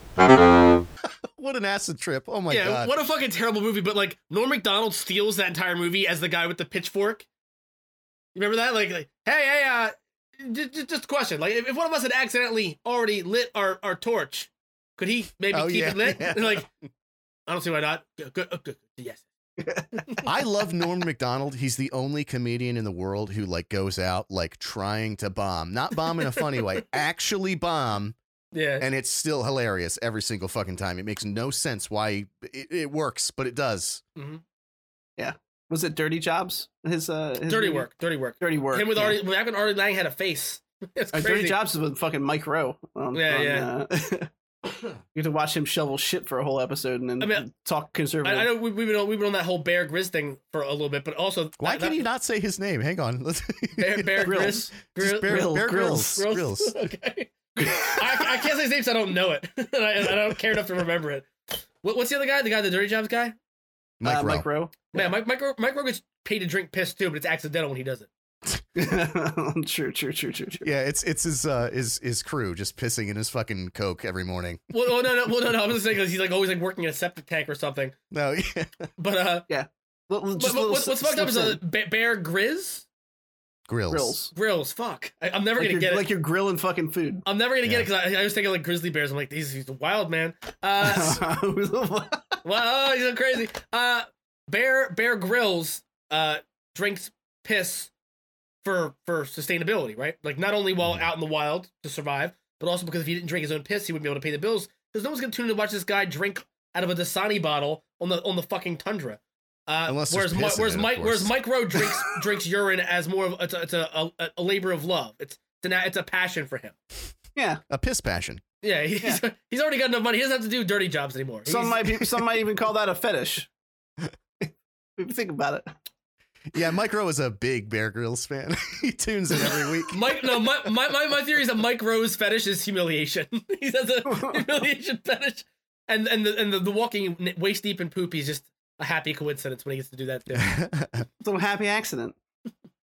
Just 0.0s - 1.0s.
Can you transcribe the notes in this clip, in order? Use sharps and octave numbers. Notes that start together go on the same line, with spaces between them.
F#2
C3
F2